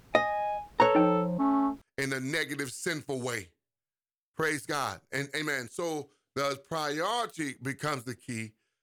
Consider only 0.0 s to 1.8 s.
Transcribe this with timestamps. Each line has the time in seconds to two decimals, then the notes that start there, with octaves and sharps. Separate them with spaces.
0.15 D#5 G#5
0.80 A4 B4 C#5 A#5
0.95 F3 D#4 G5
1.39 A3 C#4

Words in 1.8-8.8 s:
in a negative, sinful way. Praise God. And amen. So the priority becomes the key,